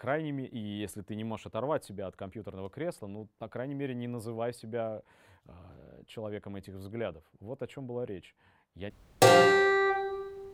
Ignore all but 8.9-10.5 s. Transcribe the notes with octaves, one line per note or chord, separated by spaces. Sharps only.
G2 F3 G4